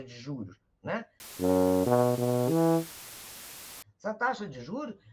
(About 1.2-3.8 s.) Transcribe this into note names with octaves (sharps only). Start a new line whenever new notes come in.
F#2
B2
B2
E3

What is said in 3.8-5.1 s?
Essa taxa de juros,